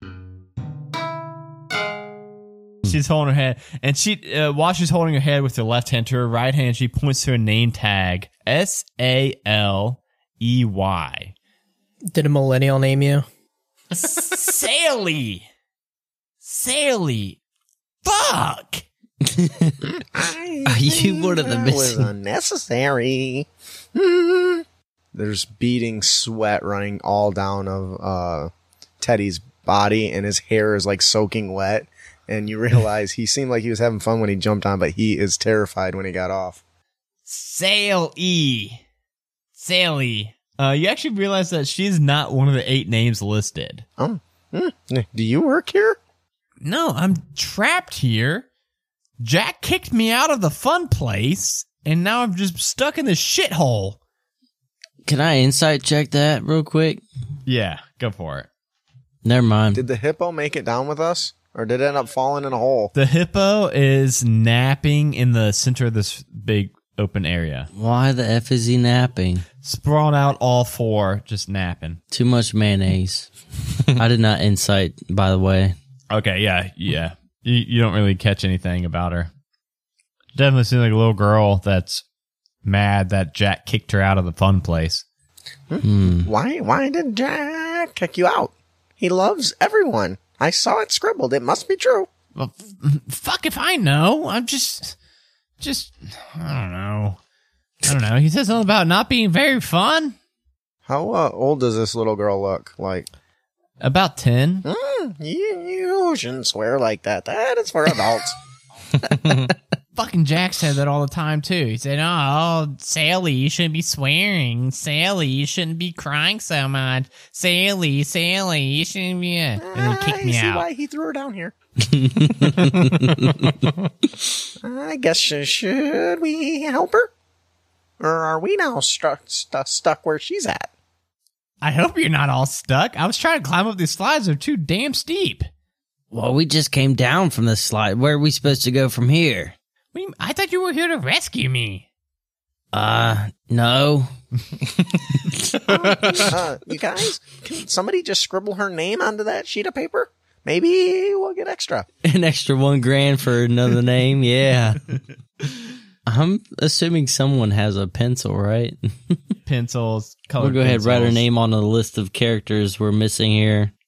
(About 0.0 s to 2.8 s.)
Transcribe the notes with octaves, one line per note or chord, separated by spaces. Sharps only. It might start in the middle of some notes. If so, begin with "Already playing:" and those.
F#2
B2 D3 D#3
E4
G#3 F5 F#5